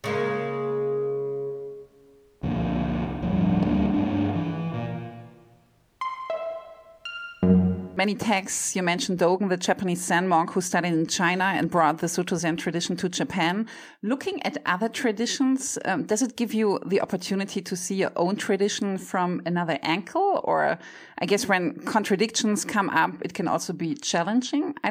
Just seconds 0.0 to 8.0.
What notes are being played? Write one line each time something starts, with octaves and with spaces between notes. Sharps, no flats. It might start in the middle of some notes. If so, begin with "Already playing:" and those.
C#3 G#3 A#3
C2 F2 A#2 D3
D1 G1 G2 F3
D2 G3 A#3 D4
G2 A3 D4
E3
A#2
C6
E5
F6
F#2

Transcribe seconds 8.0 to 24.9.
many texts, you mentioned Dogen, the Japanese Zen monk who studied in China and brought the Soto Zen tradition to Japan. Looking at other traditions, um, does it give you the opportunity to see your own tradition from another angle? Or I guess when contradictions come up, it can also be challenging? I